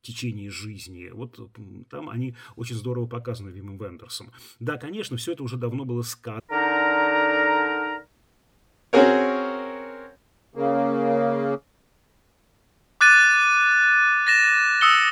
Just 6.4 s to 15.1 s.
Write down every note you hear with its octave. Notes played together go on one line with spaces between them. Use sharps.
D3 D#4 A#4 A#5
C4 C#4 F#4 G#4 A#4 C#5
C#3 A#3
D6 F#6 A6 D#7
A6 A#6 E7
D#6 E6 C#7 G7